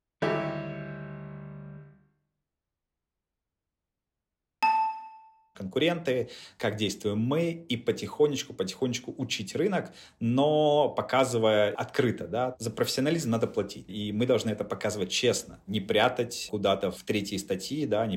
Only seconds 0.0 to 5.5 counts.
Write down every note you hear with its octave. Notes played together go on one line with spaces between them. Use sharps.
G#1 D2 G3 E4 G4 C#5
A5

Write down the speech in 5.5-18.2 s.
конкуренты, как действуем мы, и потихонечку, потихонечку учить рынок, но показывая открыто, да, за профессионализм надо платить. И мы должны это показывать честно, не прятать уходить куда-то в третьи статьи, да, не